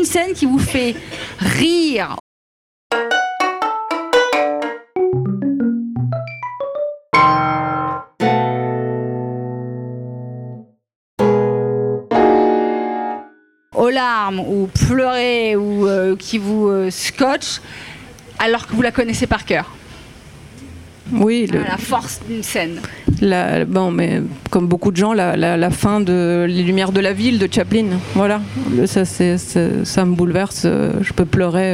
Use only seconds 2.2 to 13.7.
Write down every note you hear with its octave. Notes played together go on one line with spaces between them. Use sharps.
A#3
F#5
F#4
A4
E4
B4
D3
A#3
F#4
C3
G3
C#4
A#3
B2
E5
D7
B5
C#5
D5
F1 D#3 C6 C#7
B2 A3 A4 B4 F5 F#5
B2 G#3 G#4 A#4 B4
A#3 D4 D#4 F4 F#4 G#4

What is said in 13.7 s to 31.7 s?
aux larmes ou pleurer ou euh, qui vous euh, scotche alors que vous la connaissez par cœur? Oui, le- La force d'une scène. La, bon, mais comme beaucoup de gens, la, la- la fin de Les Lumières de la Ville de Chaplin, voilà. Ça, c'est- ça me bouleverse. Je peux pleurer